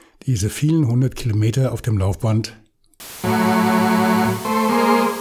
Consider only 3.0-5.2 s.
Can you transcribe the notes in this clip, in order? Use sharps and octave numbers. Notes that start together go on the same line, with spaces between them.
A2 F#3
A3 C5
G#3 A#3 C5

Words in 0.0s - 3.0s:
diese vielen hundert Kilometer auf dem Laufband,